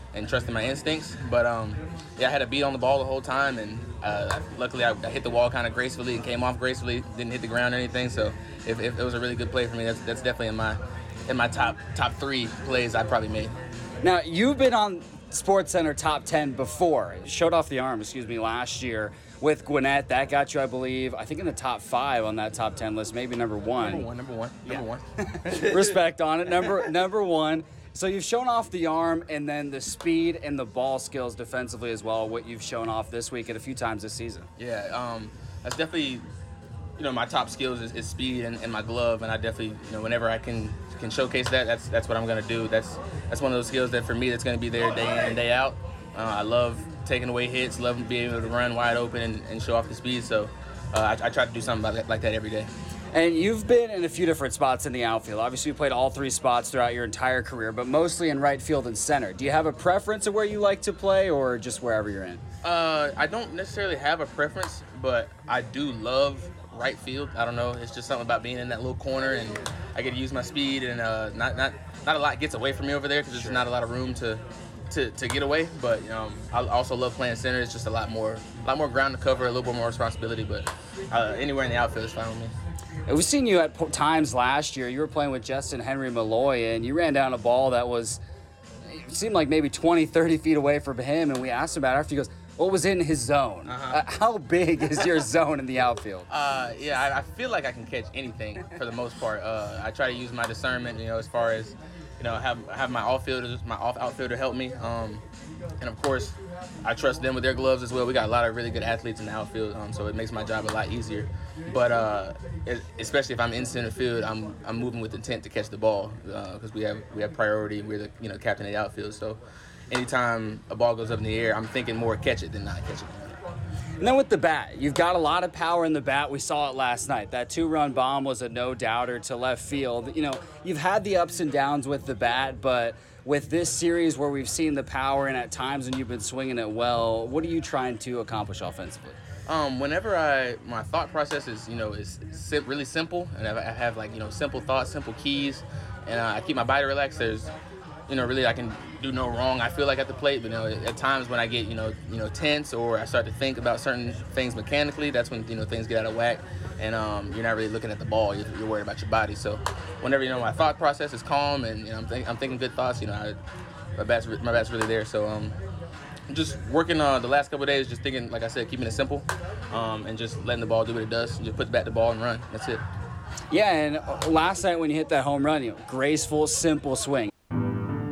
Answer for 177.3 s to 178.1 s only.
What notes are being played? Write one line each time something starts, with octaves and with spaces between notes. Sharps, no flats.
A1 E2 G2
D3